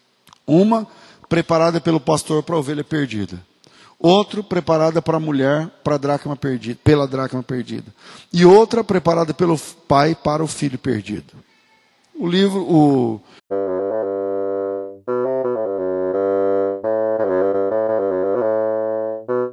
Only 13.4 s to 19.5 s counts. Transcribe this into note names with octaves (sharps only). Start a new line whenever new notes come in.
G2
F#2
G2
A2
G2
B2
C3
B2
A2
G2
F#2
G2
A2
A2
G2
F#2
G2
G2
A2
A2
G2
F#2
G2
B2
A2
B2